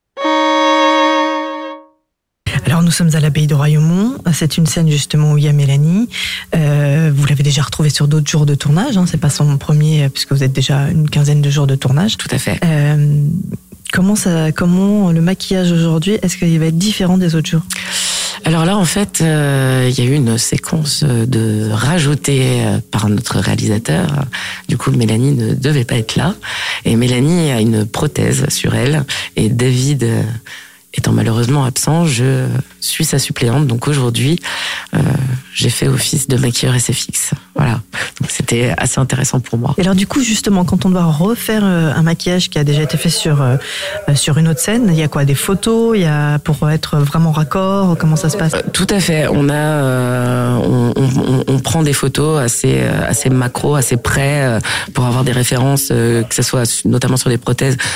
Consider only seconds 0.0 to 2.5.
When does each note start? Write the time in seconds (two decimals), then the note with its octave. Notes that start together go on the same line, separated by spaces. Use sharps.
0.19 D#4 C#5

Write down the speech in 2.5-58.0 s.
Alors nous sommes à l'abbaye de Royaumont. C'est une scène justement où il y a Mélanie. Vous l'avez déjà retrouvée sur d'autres jours de tournage. Hein. C'est pas son premier puisque vous êtes déjà une quinzaine de jours de tournage. Tout à fait. Euh, comment ça, comment le maquillage aujourd'hui Est-ce qu'il va être différent des autres jours? Alors là, en fait, euh, il y a eu une séquence de rajoutée euh, par notre réalisateur. Du coup, Mélanie ne devait pas être là. Et Mélanie a une prothèse sur elle. Et David, euh, étant malheureusement absent, je suis sa suppléante. Donc aujourd'hui, euh, j'ai fait office de maquilleur SFX. Voilà. Donc c'était assez intéressant pour moi. Et alors du coup, justement, quand on doit refaire euh, un maquillage qui a déjà été fait sur euh, sur une autre scène, il y a quoi? Des photos? Il y a pour être vraiment raccord? Comment ça se passe? Tout à fait. On a, on, on- on prend des photos assez assez macro, assez près pour avoir des références, que ce soit notamment sur des prothèses,